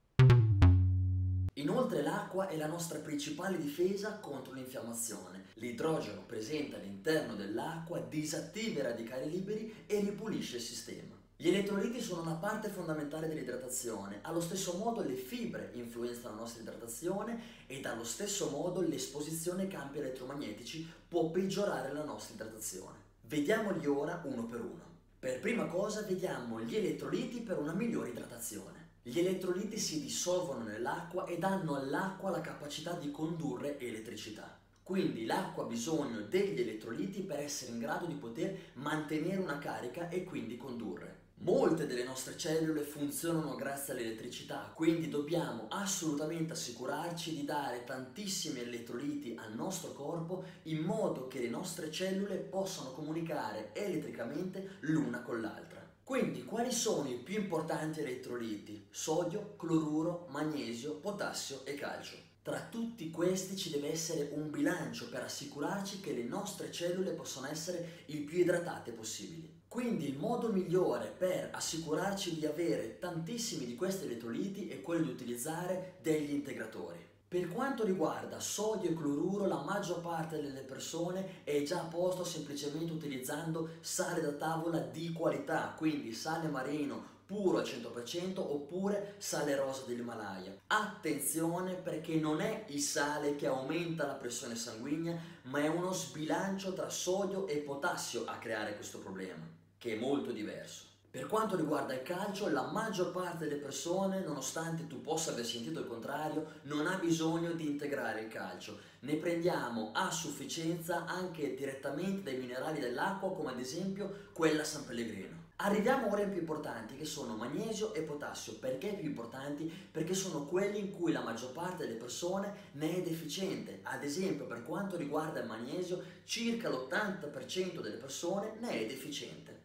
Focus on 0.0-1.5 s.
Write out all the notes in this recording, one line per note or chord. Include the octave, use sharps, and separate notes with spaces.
C3
B2
A2
G2
F#2